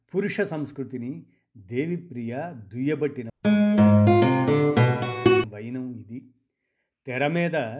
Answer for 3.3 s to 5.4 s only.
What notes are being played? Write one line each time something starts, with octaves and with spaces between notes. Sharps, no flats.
G#3
G#2
F4
C3
D3
B2
F#4
F#4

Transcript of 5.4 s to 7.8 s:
వైనం ఇది. తెర మీద